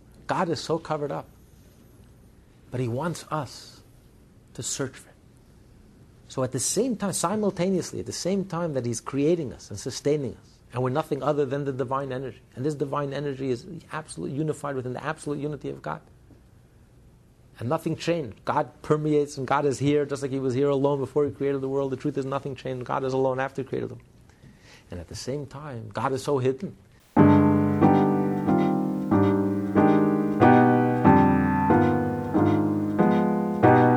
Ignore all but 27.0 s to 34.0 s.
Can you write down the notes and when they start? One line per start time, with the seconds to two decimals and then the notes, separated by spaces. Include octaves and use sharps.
27.17 G2 D3 G#3
27.81 D3 G3 B3 D#4 G4
28.46 D#3 G3 C4 F4
29.11 G#2 G3 D4 G4
29.75 D#3 G#3 D4 G4
30.40 B2 B3 D#4 G4
31.04 F2 D3 G3
31.70 G#2 D#3 B3 F4
32.34 G#2 D#3 G#3 D4 F4
32.98 F3 G#3 B3
33.63 B2 B3 D#4 G4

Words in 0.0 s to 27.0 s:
God is so covered up. But He wants us to search for Him. So at the same time, simultaneously, at the same time that He's creating us and sustaining us, and we're nothing other than the divine energy. And this divine energy is absolutely unified within the absolute unity of God. And nothing changed. God permeates and God is here just like He was here alone before He created the world. The truth is, nothing changed. God is alone after He created them. And at the same time, God is so hidden